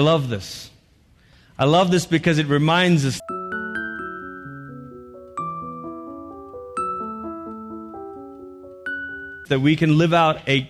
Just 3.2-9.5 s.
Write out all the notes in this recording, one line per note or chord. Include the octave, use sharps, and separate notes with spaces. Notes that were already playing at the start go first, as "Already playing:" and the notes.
Already playing: E5
F#3 E6
A3 F#6
E4 G6
F#3 E6
C#4
C#3
B3
F#4
C#5
E3 D6
B3
E4
C#4
G4
B4
F#3 E6
A3
E4
A3
E4
G4
C#4
F#4
C#5
C#4 F#6
G4